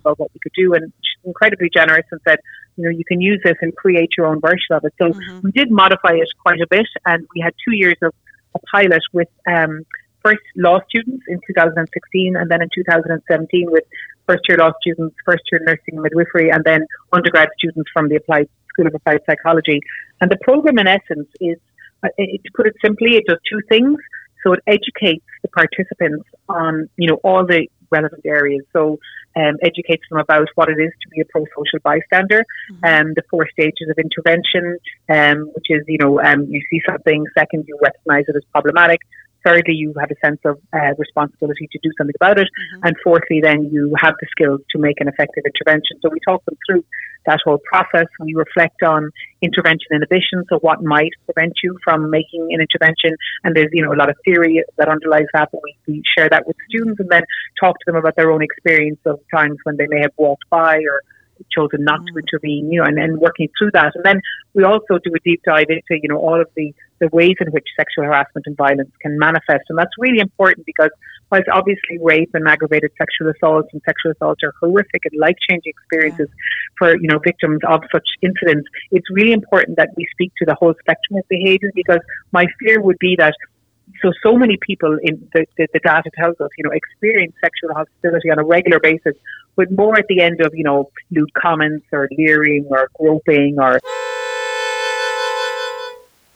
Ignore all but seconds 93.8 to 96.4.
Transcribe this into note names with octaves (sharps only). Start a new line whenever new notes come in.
A4 B4 C5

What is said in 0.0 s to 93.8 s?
about what we could do. And she's incredibly generous and said, you know, you can use this and create your own version of it. So mm-hmm. we did modify it quite a bit and we had two years of a pilot with um, first law students in 2016 and then in 2017 with first year law students, first year nursing and midwifery, and then undergrad students from the Applied School of Applied Psychology. And the program, in essence, is uh, to put it simply, it does two things. So it educates the participants on, you know, all the relevant areas. So um, educates them about what it is to be a pro-social bystander, and mm-hmm. um, the four stages of intervention, um, which is, you know, um, you see something, second, you recognize it as problematic, thirdly, you have a sense of uh, responsibility to do something about it, mm-hmm. and fourthly, then you have the skills to make an effective intervention. So we talk them through that whole process. We reflect on intervention inhibition, so what might prevent you from making an intervention, and there's you know a lot of theory that underlies that, but we, we share that with students and then talk to them about their own experience of times when they may have walked by or chosen not to mm. intervene, you know, and, and working through that. And then we also do a deep dive into, you know, all of the, the ways in which sexual harassment and violence can manifest. And that's really important because whilst obviously rape and aggravated sexual assaults and sexual assaults are horrific and life changing experiences yeah. for, you know, victims of such incidents, it's really important that we speak to the whole spectrum of behavior because my fear would be that so so many people in the, the, the, data tells us, you know, experience sexual hostility on a regular basis, but more at the end of, you know, lewd comments or leering or groping or,